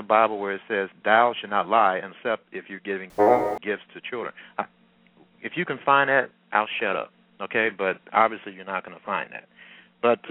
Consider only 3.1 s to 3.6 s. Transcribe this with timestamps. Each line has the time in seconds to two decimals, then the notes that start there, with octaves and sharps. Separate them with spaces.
3.18 G#2
3.28 B2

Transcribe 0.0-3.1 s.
Bible where it says, thou shalt not lie except if you're giving